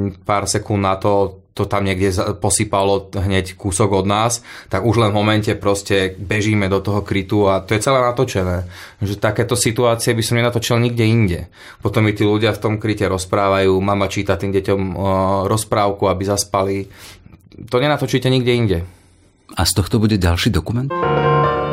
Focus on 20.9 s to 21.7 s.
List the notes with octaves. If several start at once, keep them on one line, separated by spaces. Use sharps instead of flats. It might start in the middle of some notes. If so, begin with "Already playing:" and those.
Already playing: F3 C5
D2 A#4
A#4
D2 C5
D2 D5